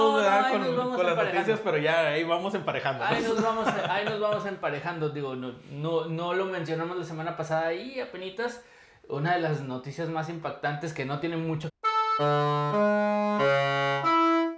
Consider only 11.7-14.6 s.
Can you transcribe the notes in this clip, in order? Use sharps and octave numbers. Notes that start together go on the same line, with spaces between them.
A4
D3
G#3
C#3
E4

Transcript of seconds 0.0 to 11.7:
No, ¿verdad? con con las noticias, pero ya ahí vamos emparejando. Ahí nos vamos, ahí nos vamos emparejando, digo, no, no, no lo mencionamos la semana pasada y apenitas una de las noticias más impactantes que no tiene mucho